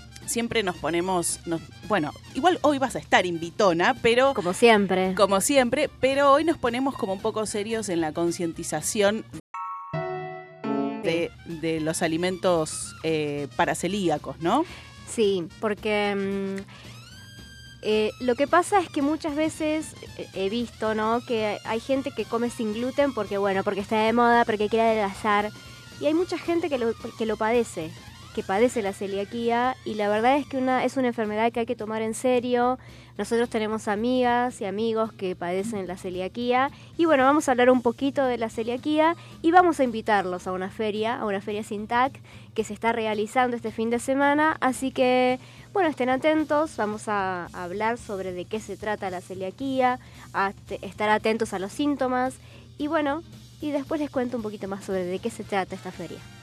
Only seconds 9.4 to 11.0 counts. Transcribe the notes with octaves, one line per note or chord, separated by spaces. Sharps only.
A#5 C#6 E6
D#3 F#4 E5
C#3 A3